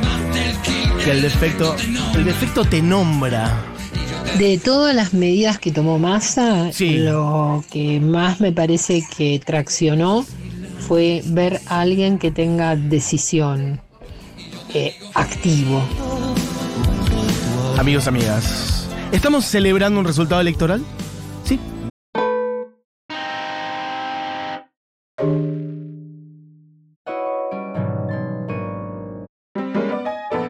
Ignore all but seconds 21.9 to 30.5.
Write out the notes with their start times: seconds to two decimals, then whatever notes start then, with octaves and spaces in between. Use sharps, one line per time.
22.15 A3 B4
23.10 C4 D#4
25.18 D#3 D4 G4 G#4 C#5 D#5
27.06 E4 F#4 B4 C#5 D#5 F#5
27.26 C#6
27.51 G3 C#4 D7
27.74 G#2 B2 D#3 E3 F#3 G3
28.09 B2 C6 A6
28.48 G#1 A#3 D4 C#6 D#7
29.55 G3 C4
29.74 G3 G#3 A#3 C#4
29.89 B3 D5
30.05 D#5 G#5
30.30 A#1 B3 A4 D5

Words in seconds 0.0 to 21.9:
Que el defecto, el defecto te nombra. De todas las medidas que tomó Massa, Sí. lo que más me parece que traccionó fue ver a alguien que tenga decisión eh, activo. Amigos, amigas, ¿estamos celebrando un resultado electoral? Sí.